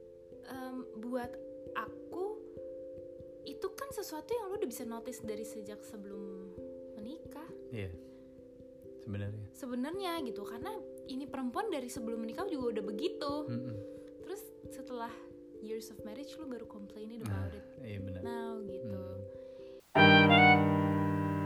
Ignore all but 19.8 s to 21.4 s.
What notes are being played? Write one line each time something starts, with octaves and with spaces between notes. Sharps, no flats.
G2 D#3 G3 G5
F5
F#5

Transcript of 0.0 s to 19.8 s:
em, buat aku itu kan sesuatu yang lo udah bisa notice dari sejak sebelum menikah Iya, sebenarnya. sebenarnya gitu karena ini perempuan dari sebelum menikah juga udah begitu Mm-mm. terus setelah years of marriage lo baru complaining about it iya benar. now gitu Hmm.